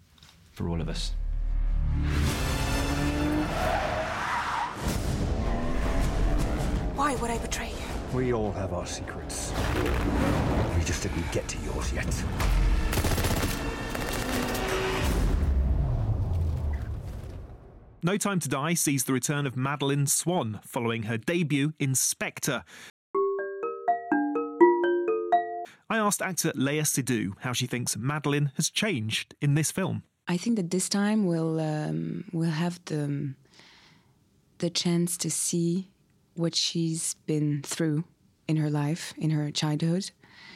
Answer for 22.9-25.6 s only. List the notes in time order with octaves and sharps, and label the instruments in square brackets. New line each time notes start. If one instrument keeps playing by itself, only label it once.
[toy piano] G4
D5
A#4
F5
D4
A#4
F4
C#5
A4
F5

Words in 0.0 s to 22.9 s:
for all of us. Why would I betray you? We all have our secrets. We just didn't get to yours yet. No Time to Die sees the return of Madeleine Swann following her debut in Spectre.